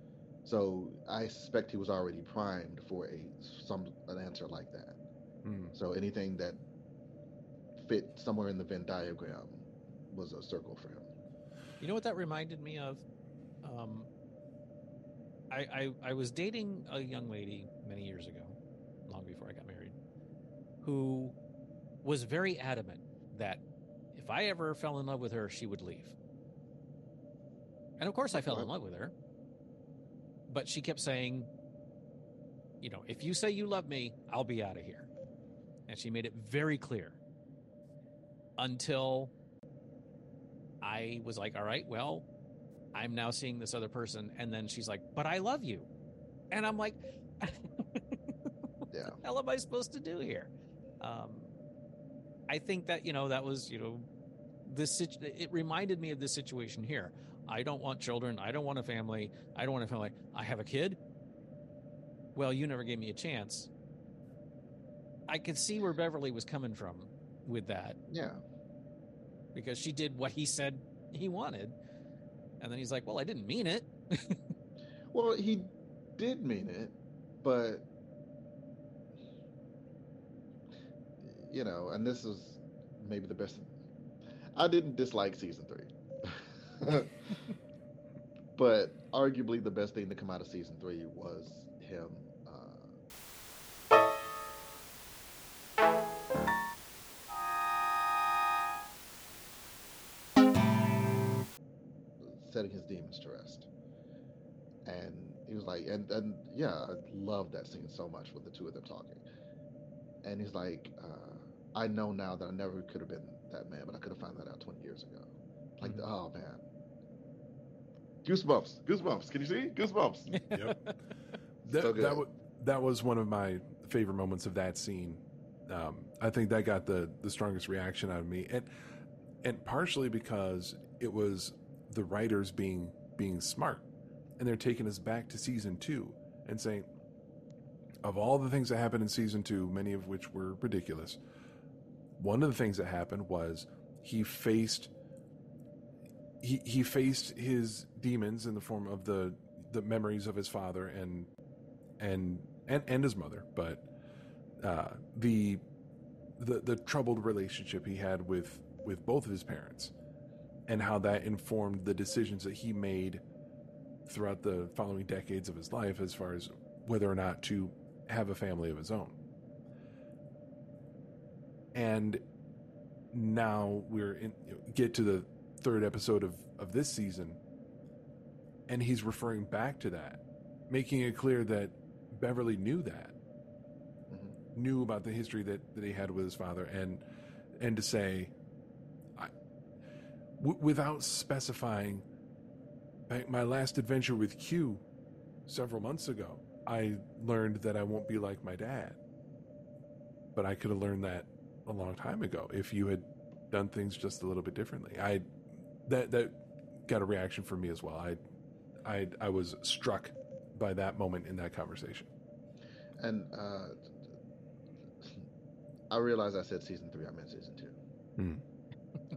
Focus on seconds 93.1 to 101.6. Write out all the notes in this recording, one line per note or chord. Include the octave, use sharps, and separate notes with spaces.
A4 C#5 D#5 E5
E3 A3 G#4
D1 C5
A#5 C#6 A6
F4 G5 G#5 A#5 D#6
G#3 C4
A2 C3 G3